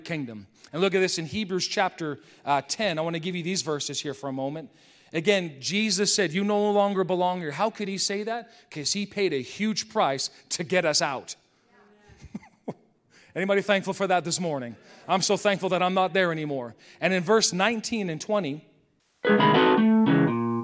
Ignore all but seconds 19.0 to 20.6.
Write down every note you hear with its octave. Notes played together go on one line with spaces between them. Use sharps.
G#3 G#4 B4
D2 C3 D#3 G#3 B5
C4 D#4 F#4 A4 B4 F#5
A3
C#3 E3 G#3
A#2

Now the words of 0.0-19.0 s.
kingdom. And look at this in Hebrews chapter uh, 10. I want to give you these verses here for a moment. Again, Jesus said, You no longer belong here. How could he say that? Because he paid a huge price to get us out. Anybody thankful for that this morning? I'm so thankful that I'm not there anymore. And in verse 19 and 20,